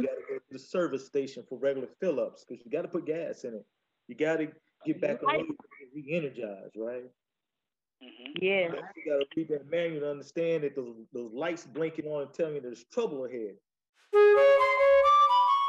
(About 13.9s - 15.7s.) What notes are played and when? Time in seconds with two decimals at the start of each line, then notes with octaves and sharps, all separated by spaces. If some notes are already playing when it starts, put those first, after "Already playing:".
14.13 G#4
14.36 C#5
14.59 C6
14.79 C#5
15.03 D6
15.29 B5
15.47 C#6